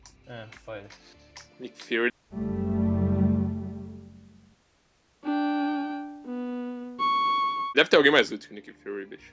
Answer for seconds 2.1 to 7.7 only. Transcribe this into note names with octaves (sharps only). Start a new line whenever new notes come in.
F#1 G3 A3
D4 G5
B3
C#6